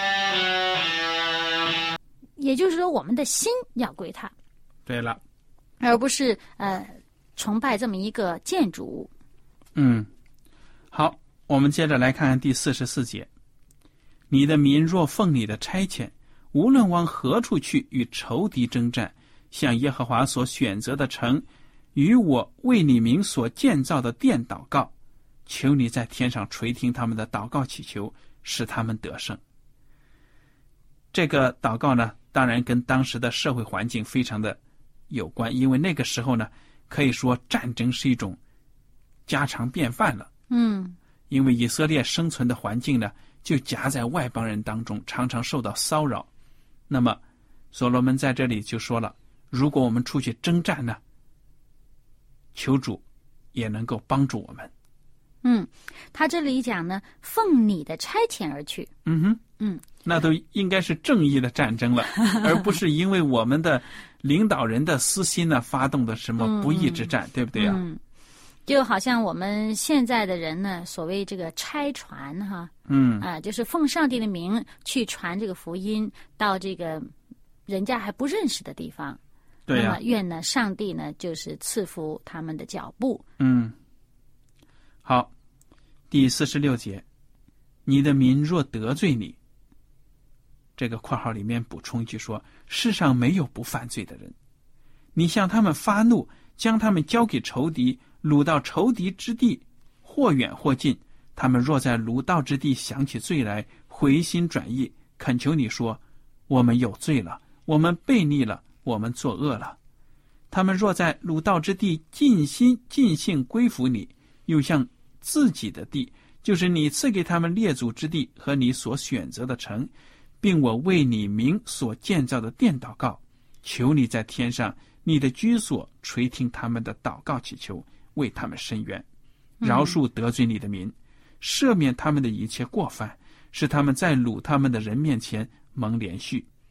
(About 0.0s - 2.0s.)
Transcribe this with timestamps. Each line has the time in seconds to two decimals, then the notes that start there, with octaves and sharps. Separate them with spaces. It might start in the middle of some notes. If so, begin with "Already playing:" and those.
Already playing: G3
0.30 F#3
0.75 E3
1.66 E3